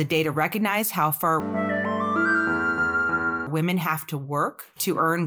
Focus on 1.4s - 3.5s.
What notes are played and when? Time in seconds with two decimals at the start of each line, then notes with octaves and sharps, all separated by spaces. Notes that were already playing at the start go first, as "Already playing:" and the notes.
Already playing: G2 A3
1.54 G2 E5
1.70 D5
1.85 A3 C6
2.00 D6
2.16 E4 F6
2.25 G6
2.35 F6
2.47 E2
2.77 E2
3.09 E2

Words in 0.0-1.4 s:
day to recognize how far